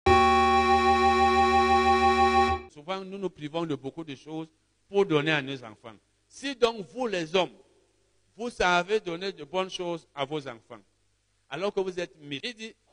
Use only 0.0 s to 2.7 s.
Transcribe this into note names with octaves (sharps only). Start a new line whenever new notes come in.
D#2 F#4 G5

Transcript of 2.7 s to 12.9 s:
Souvent, nous nous privons de beaucoup de choses pour donner à nos enfants. Si donc vous, les hommes, vous savez donner de bonnes choses à vos enfants, alors que vous êtes mis, il dit,